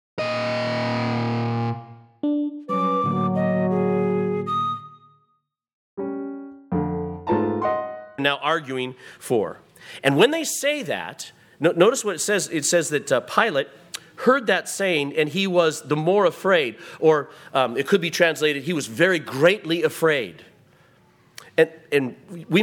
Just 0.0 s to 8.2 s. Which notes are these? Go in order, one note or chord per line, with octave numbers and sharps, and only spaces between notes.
A#2 D#5
D4
F#3 G3 C#4 B4 D6
A2 D3 F#3 A#3
D#5
G#4
D#6
G3 C#4
F2 D3
G#2 A3 F4 B4 A5 A#5
D#5 F#5 C6